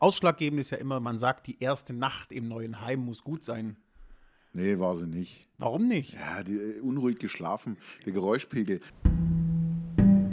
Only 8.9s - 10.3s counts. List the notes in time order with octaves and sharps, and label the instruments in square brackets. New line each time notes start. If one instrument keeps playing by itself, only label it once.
[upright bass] E3
G3